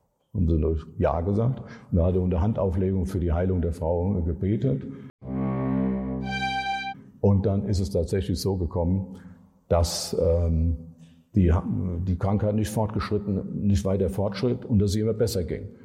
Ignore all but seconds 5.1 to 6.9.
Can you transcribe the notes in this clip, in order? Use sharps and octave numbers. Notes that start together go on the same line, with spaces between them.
C2
G5